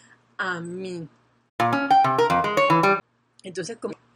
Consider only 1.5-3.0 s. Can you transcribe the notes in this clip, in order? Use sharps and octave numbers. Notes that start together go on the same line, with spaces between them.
A#2
C#4
G5
C3
A#4
F2
G#3
C#5
E3
G3